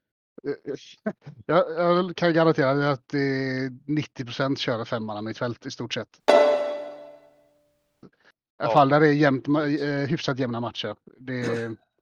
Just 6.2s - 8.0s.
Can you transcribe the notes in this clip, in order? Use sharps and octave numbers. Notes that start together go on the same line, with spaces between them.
D3 E5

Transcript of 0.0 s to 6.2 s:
Eh, jag, jag kan garantera att det är 90 procent köra femmanna mittfält i stort sett.